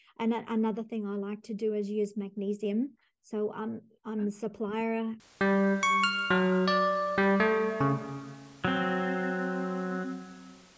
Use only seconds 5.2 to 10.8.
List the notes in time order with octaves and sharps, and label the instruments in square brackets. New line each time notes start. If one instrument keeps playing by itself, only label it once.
[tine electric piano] G3
C#6
F6
F#3
D5
G3
A3
C#3
[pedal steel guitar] F#3 C4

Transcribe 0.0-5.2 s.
and another thing i like to do is use magnesium so um, i'm a supplier